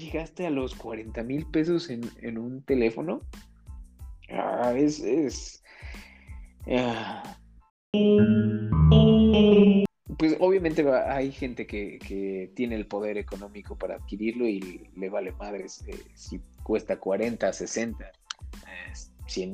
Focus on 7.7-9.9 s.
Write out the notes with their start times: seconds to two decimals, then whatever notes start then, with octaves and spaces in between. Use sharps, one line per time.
7.94 G#3
8.18 A2
8.72 D#2
8.92 A3
9.34 G#3
9.52 G3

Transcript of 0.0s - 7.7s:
llegaste a los 40 mil pesos en, en un teléfono. Ah, es. Ah,